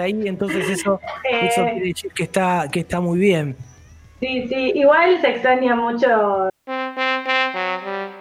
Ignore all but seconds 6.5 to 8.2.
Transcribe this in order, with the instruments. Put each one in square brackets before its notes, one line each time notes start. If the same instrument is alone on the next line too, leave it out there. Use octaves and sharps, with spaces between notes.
[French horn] C4
C4
C4
F#3
G3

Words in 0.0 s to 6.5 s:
ahí, entonces eso, Eh. eso quiere decir que está, que está muy bien. Sí, sí, igual se extraña mucho